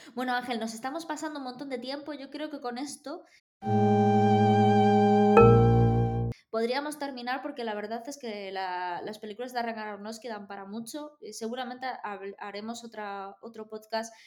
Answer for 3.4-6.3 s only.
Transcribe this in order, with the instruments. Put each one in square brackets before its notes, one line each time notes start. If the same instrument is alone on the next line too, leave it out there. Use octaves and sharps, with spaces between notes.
[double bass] A2 [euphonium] G#3 [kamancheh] G5
[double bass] A#1 [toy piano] A#4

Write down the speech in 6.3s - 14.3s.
podríamos terminar porque la verdad es que la- las películas de Darren Aronofsky dan para mucho. Y seguramente haremos otra, otro podcast